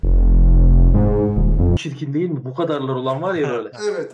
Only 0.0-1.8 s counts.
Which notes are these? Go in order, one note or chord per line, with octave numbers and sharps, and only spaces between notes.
F1
G#2
D#1
F2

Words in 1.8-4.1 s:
çirkin değil mi? Bu kadarlar olan var ya böyle. Evet